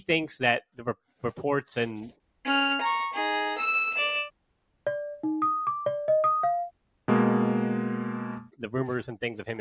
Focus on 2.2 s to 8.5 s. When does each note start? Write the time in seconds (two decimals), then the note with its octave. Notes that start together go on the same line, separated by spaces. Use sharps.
2.45 C#4 F6
2.81 A#5 C#6
3.13 D#4 G#4
3.58 E6 E7
3.93 D5 E7
4.87 D5
5.23 D#4
5.42 D#6
5.67 D6
5.86 D5
6.08 D#5
6.24 D#6
6.43 F5
7.08 B2 G#3 A#3